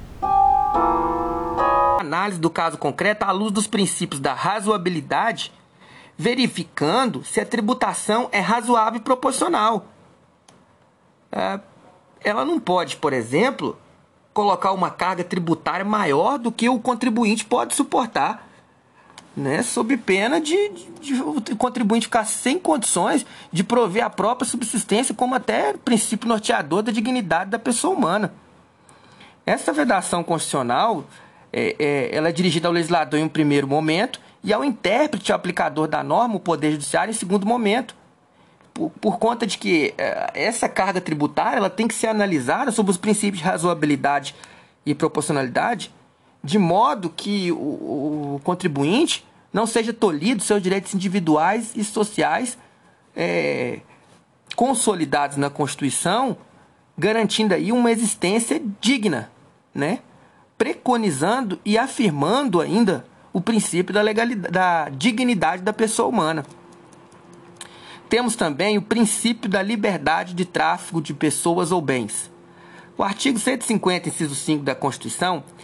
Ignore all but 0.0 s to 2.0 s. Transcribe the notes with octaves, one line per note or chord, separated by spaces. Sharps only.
G4 G#5
E3 A#3 F4 A4
C#5 D#5 G#5 B5